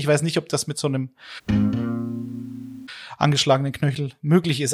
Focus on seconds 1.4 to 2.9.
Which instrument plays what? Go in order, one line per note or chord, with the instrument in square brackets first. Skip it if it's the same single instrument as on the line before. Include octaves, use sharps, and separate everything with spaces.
[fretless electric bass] G#2 [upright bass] C4
[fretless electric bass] A#2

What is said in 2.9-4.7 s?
angeschlagenen Knöchel möglich ist.